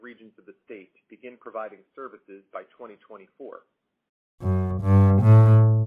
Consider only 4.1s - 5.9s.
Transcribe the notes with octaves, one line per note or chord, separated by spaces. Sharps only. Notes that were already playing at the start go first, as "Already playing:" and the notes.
F#2
G2
A2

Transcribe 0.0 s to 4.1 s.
regions of the state to begin providing services by 2024.